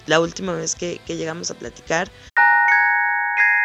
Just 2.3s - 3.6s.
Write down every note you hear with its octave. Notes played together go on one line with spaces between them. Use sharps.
G#5 A#5 F#6 A#6
G#6 C#7
G#6 A#6 C7 D#7